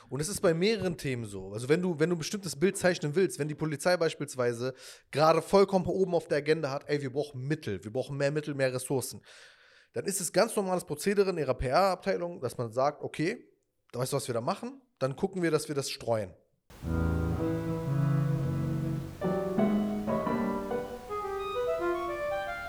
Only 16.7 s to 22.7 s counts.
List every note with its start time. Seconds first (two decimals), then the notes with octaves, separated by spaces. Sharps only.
16.84 A1 E2
17.36 E3
17.84 C#3 E3
18.39 F#1 E3
19.21 E3 F#3 F#4 G4 D5
19.57 G#1 G#2 G#3 E5 F#5
20.07 A1 C#5 D#5 E5 B5
20.26 G3 A#3 D4 D5 B5
20.71 B4 F#5
21.09 G#4
21.23 G4
21.39 D#6
21.55 B4
21.67 E5
21.80 F4
21.94 C#6
22.09 D5
22.31 G5
22.47 F5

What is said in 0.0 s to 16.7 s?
Und es ist bei mehreren Themen so. Also wenn du, wenn du ein bestimmtes Bild zeichnen willst, wenn die Polizei beispielsweise gerade vollkommen oben auf der Agenda hat, ey, wir brauchen Mittel, wir brauchen mehr Mittel, mehr Ressourcen, dann ist es ganz normales Prozedere in ihrer PR-Abteilung, dass man sagt, okay, weißt du, was wir da machen? Dann gucken wir, dass wir das streuen.